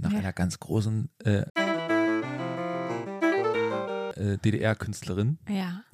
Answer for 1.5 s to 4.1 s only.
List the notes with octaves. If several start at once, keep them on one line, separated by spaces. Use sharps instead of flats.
G3 E4
E4
E3
E4
A2 E4
A2
C3 D4
F3 E4
F3
C3
A#2
G3
G3 E4
G4
A#2
A4
A2 A#4
G3 C5
G3 A#4